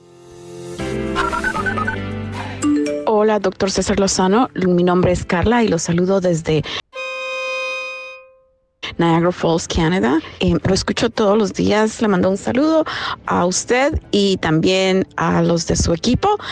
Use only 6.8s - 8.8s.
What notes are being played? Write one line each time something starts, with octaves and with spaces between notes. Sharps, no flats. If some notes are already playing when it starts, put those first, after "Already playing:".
C5 D#6